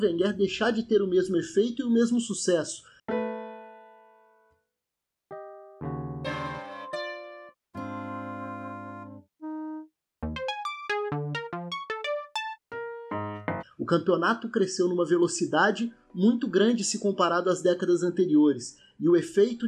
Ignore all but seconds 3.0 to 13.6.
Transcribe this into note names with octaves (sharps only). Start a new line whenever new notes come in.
A3 B4
G4 D#5
D#2 C#3 F#4
G2 C#4 C5
F4 D5
G#2 C4 D4 F4
D#4
D#2
C5
G#5
D6
G#4
D3
A#4
F3
C#6
A4
D5
A5
A#4
G#2
F#1